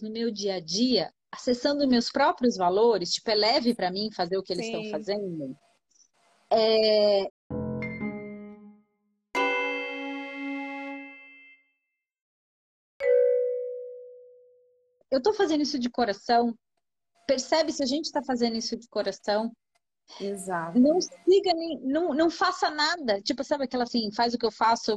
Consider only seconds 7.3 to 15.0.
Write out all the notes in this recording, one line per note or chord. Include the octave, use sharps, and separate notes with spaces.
F1
C7
G#3
C#4 G4 B4 C7 E7 G7
B4 C#5